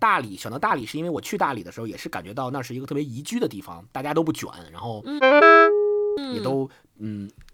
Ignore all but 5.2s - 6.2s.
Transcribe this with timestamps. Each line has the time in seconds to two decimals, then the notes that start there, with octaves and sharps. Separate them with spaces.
5.22 C4
5.31 D4
5.41 E4 G#4